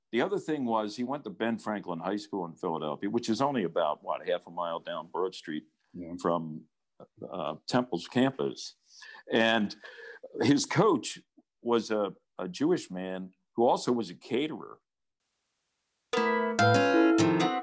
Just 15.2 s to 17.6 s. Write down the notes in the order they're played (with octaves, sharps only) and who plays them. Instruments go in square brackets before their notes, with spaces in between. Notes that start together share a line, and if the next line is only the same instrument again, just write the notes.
[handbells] A3 A#4 [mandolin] B3 E4
[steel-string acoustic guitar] A2 [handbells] B4 G6 [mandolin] F5
[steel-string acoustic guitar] C#4 F4
[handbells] E4 A4
[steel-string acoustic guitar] C3 D#3 F3
[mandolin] B3 C4 F#4